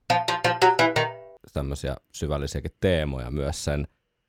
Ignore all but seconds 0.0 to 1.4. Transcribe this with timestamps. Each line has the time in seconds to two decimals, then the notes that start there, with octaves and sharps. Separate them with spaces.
0.10 F3
0.28 F3
0.44 F3
0.62 F#3
0.79 E3
0.96 D#3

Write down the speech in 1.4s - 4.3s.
tämmöisiä syvällisiäkin teemoja myös sen